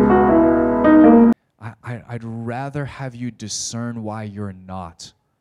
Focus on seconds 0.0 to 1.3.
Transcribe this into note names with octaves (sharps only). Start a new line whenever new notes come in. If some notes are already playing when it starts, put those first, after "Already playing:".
Already playing: C#2 B2 G#3
F#4
E4
D#4
A#3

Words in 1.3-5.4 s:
I, I, I'd rather have you discern why you're not